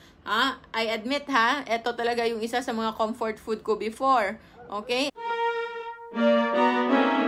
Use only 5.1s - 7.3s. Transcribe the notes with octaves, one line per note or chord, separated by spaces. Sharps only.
A#4
A#3 D5
B3 F#4 D5 A#5
A3 A#3 C4 C#4 D#4 E5